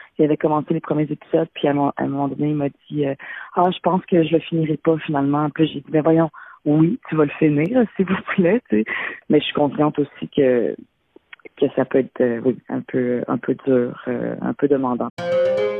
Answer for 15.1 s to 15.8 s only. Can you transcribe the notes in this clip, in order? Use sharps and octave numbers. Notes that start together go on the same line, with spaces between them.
F3
F#3
G3
G#3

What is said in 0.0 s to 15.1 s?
il avait commencé les premiers épisodes, puis à, un moment- donné, il m'a dit euh, Ah, je pense que je le finirai pas finalement. Puis j'ai dit Ben voyons, oui, tu vas le finir, s'il vous plaît, tu sais. Mais je suis consciente aussi que que ça peut être euh, oui, un peu un peu dur, euh, un peu demandant.